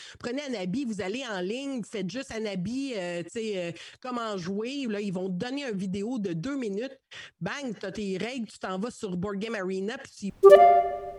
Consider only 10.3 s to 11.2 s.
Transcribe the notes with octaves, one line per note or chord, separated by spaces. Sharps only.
G4
D5
F5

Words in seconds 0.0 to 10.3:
Prenez Anabi, vous allez en ligne, vous faites juste Anabi, euh, tu sais, euh, comment jouer. Là, ils vont te donner une vidéo de deux minutes. Bang, tu as tes règles, tu t'en vas sur Board Game Arena, puis tu y